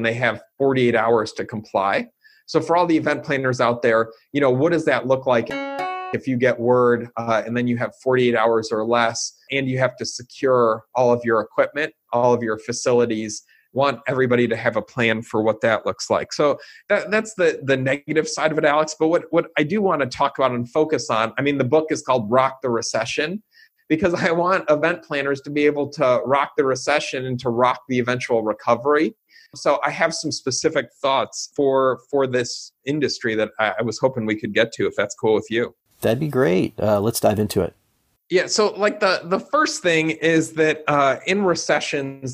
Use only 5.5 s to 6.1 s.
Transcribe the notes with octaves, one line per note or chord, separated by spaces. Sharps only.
C#4
F#4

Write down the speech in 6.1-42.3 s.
if you get word uh, and then you have 48 hours or less and you have to secure all of your equipment all of your facilities want everybody to have a plan for what that looks like. So that, that's the the negative side of it, Alex. But what what I do want to talk about and focus on, I mean, the book is called Rock the Recession because I want event planners to be able to rock the recession and to rock the eventual recovery. So I have some specific thoughts for for this industry that I, I was hoping we could get to, if that's cool with you. That'd be great. Uh, let's dive into it. Yeah, so like the the first thing is that uh, in recessions,